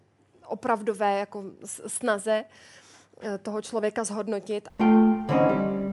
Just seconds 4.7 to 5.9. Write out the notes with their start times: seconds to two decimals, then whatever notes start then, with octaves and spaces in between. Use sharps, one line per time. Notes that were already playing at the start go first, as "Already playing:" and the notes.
4.79 A3 F4 G5
5.29 D3 E3 C4 C#4 D#4
5.49 G3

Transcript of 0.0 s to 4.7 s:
opravdové jako snaze eh, toho člověka zhodnotit.